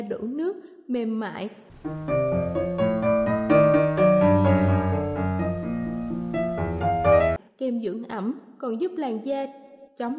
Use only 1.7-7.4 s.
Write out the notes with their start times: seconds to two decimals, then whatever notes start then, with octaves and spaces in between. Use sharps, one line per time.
1.85 D#3
2.08 C3 D5
2.32 F2
2.55 F3 C#5
2.78 A2 C#5
3.02 A2 D5
3.26 A2 D#5
3.50 D#3 D5
3.74 D#3
3.97 F#3 D5
4.21 G2
4.45 F#2 C#5
4.68 F#2
4.92 D3
5.16 F#2
5.39 F3 D#5
5.63 A#2
5.86 A#2
6.10 F3
6.33 F3 E5
6.57 E2
6.81 E2 F5
7.04 E2 D5
7.12 D#5
7.20 E5